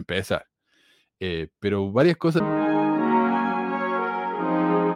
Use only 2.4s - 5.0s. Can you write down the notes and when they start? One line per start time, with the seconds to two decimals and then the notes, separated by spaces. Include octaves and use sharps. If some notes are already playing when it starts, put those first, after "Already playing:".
Already playing: D#3 G#3 D#4
2.58 G#5
2.93 F#3 A#3 C#4 A#5
3.29 G#5
3.65 F#3 C#4 C#5
4.01 A#4
4.37 F3 G#3 C4 D#4 G#4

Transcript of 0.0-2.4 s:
empezar. Eh, pero varias cosas